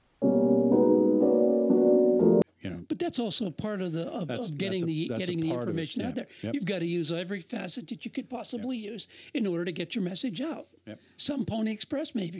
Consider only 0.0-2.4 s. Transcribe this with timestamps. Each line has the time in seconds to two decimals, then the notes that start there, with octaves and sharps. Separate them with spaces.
0.22 B2 G3 A#3 C#4
0.70 G#3 B3 D#4 F#4 B4
1.20 A#3 C#4 F#4 B4 D5
1.69 F#3 B3 D4 F#4
2.19 F3 A3 D4 G4 A#4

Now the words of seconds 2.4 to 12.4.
you know, But that's also part of the of, That's- of getting that's a- the that's a getting the part of information out there. Yep. You've got to use every facet that you could possibly use in order to get your message out. Yep. Some Pony Express, maybe.